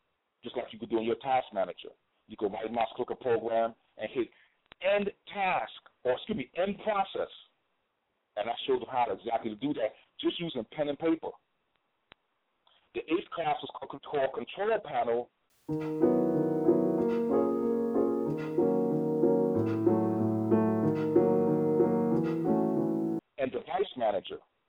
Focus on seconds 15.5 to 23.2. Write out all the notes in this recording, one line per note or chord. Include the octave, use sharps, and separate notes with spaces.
D#3
F#3 B3 E4
D#3
F#3 B3 E4
A#3
C#4 F4 G#4 C#5
A#3
C#4 F4 G#4 C#5
D#3
F#3 A#3 C#4
D#3
F#3 A#3 C#4
A2
F#3 A3
A2
F#3 A3
D#3
F#3 A#3
D#3
F#3 A#3
E3
A3 C#4 F#4
E3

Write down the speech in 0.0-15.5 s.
Just like you could do in your task manager. You could right mouse click a program and hit end task or excuse me, end process. And I showed them how to exactly to do that just using pen and paper. The eighth class was called Control Panel